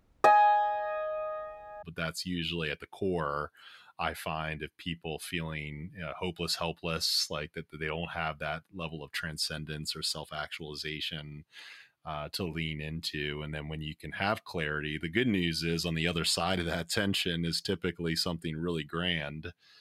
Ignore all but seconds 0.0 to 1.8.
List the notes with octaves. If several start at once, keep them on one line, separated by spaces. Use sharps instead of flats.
D#5 G#5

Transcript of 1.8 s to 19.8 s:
But that's usually at the core, I find, of people feeling you know, hopeless, helpless, like that they don't have that level of transcendence or self actualization uh, to lean into. And then when you can have clarity, the good news is on the other side of that tension is typically something really grand.